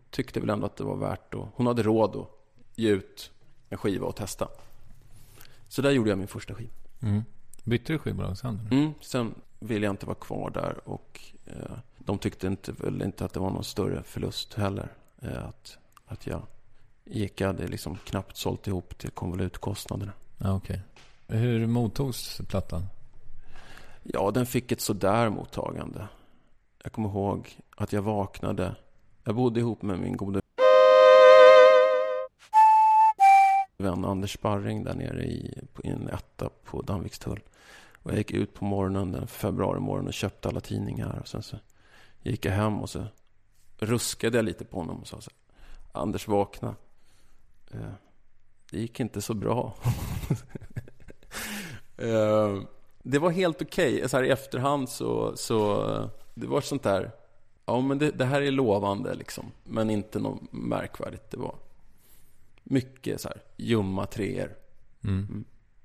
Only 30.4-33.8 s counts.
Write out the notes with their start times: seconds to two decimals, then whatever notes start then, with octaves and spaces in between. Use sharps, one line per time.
30.59 C5 D#5
32.54 A5
33.20 G5